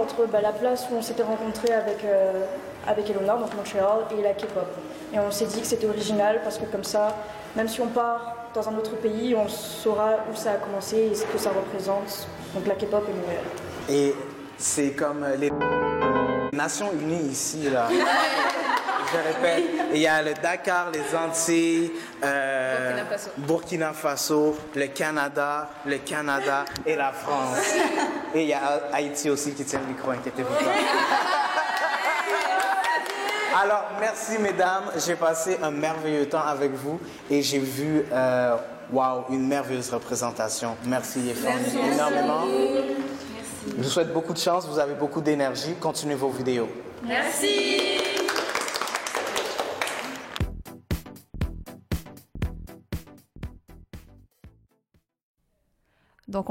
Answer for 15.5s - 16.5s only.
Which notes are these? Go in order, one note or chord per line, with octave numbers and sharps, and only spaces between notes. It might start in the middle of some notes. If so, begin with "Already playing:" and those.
Already playing: E2 D3 A3
B4
B4
A4
C3 G#3 B3 C5
B4
C5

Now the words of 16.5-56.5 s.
Nations Unies ici, là. Je répète, il y a le Dakar, les Antilles, euh, Burkina Faso. Burkina Faso, le Canada, le Canada et la France. Et il y a Haïti aussi qui tient le micro, inquiétez-vous pas. Alors, merci mesdames, j'ai passé un merveilleux temps avec vous et j'ai vu, euh, wow, une merveilleuse représentation. Merci les femmes énormément. Je vous souhaite beaucoup de chance, vous avez beaucoup d'énergie. Continuez vos vidéos. Donc,